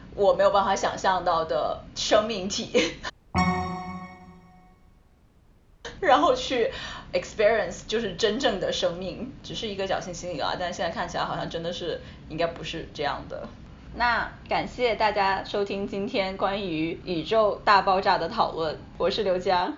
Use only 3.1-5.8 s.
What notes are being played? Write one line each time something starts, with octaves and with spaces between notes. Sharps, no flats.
F2 F#3 F#4 C#6 A#6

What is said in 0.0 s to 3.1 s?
我没有办法想象到的生命体，